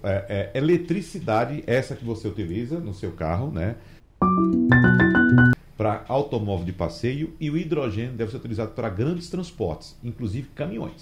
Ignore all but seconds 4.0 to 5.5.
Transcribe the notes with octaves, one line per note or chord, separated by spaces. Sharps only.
F#3 D6
E4
B3
B2 A6
F#3 F#6
E4 A6
B3 F#6
B2
F#6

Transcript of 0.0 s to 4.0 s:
É, é, eletricidade, essa que você utiliza no seu carro, né?